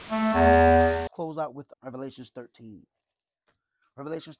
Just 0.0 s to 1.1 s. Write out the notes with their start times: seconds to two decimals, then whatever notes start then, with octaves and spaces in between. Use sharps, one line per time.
0.11 A3
0.34 E2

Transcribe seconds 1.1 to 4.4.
close out with Revelations 13. Revelations